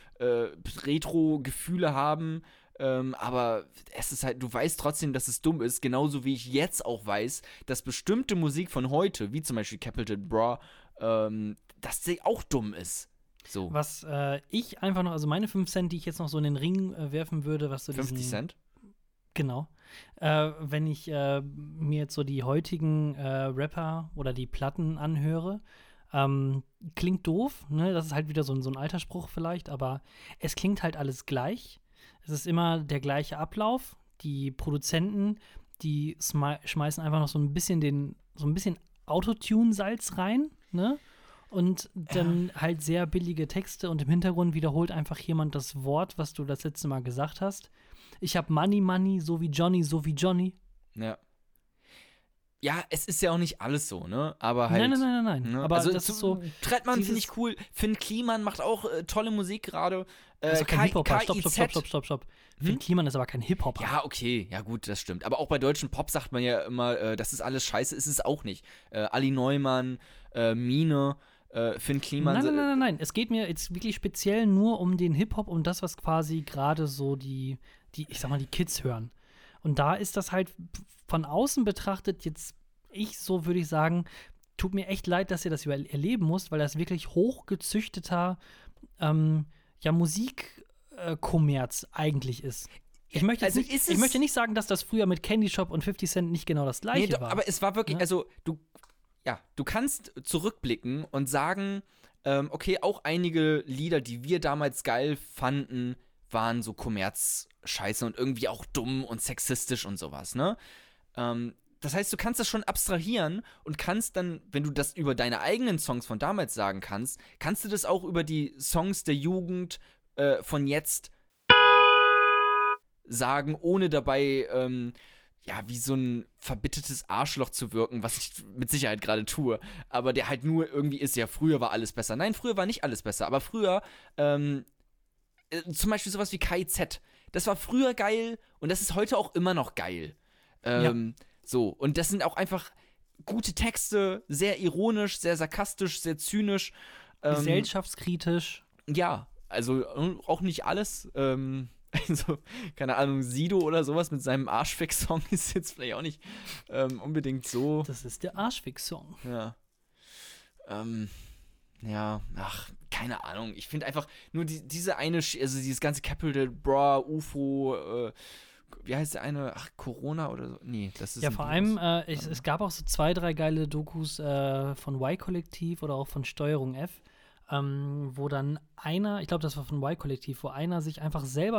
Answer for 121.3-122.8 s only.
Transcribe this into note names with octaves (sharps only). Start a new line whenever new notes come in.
G#4 B4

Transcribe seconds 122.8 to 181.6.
sagen, ohne dabei ähm, ja, wie so ein verbittertes Arschloch zu wirken, was ich mit Sicherheit gerade tue, aber der halt nur irgendwie ist, ja, früher war alles besser. Nein, früher war nicht alles besser, aber früher, ähm, äh, zum Beispiel sowas wie KIZ, das war früher geil und das ist heute auch immer noch geil. Ähm, So, und das sind auch einfach gute Texte, sehr ironisch, sehr sarkastisch, sehr zynisch. Ähm, Gesellschaftskritisch. ja, also äh, auch nicht alles. Ähm, also, keine Ahnung, Sido oder sowas mit seinem Arschfick-Song ist jetzt vielleicht auch nicht ähm, unbedingt so. Das ist der Arschfix-Song. Ja. Ähm, ja, ach, keine Ahnung. Ich finde einfach nur die, diese eine, Sch- also dieses ganze Capital Bra, UFO, äh, wie heißt der eine? Ach, Corona oder so? Nee, das ist. Ja, vor allem, äh, es, es gab auch so zwei, drei geile Dokus äh, von Y-Kollektiv oder auch von Steuerung F, ähm, wo dann einer, ich glaube, das war von Y-Kollektiv, wo einer sich einfach selber